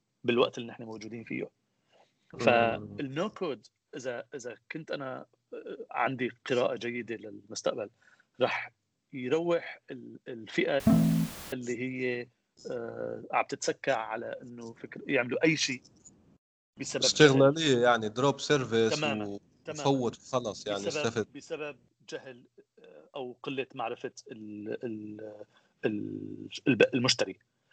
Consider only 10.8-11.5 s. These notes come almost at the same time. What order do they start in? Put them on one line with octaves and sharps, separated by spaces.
A3 C4 E3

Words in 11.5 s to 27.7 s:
اللي هي آه، عم تتسكع على إنه فكر يعملوا أي شيء بسبب استغلالية يعني drop service تماما وفوت خلص يعني بسبب استفد. بسبب جهل آه، أو قلة معرفة المشتري.